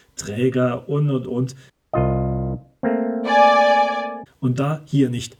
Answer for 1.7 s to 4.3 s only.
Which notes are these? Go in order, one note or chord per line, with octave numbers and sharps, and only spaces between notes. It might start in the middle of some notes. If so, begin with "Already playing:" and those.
C2 F4 D#5
A3 A#3 C4
D5 G#5